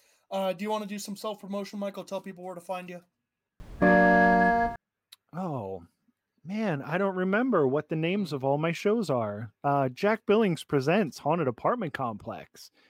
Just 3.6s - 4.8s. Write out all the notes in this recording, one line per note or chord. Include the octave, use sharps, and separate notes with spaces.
F#3 A#3 D4 G#6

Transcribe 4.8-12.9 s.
Oh man, I don't remember what the names of all my shows are. Uh, Jack Billings presents Haunted Apartment Complex.